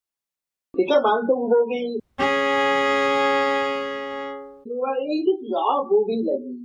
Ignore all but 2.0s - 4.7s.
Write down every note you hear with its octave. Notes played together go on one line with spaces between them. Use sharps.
C#4 G#4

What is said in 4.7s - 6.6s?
phải ý thức rõ vô vi là gì?